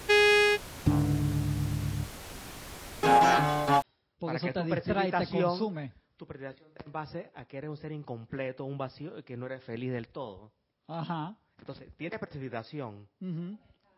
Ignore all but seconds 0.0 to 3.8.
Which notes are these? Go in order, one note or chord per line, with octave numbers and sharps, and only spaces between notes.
G#4
C#2 G#2 D3 D4
F2 A#2 G#4
F2 C3 E4
D3
C#3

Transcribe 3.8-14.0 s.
para que te distrae te consume. Tu precipitación en base a que eres un ser incompleto, un vacío y que no eres feliz del todo. Ajá. Entonces, tienes precipitación. ujú.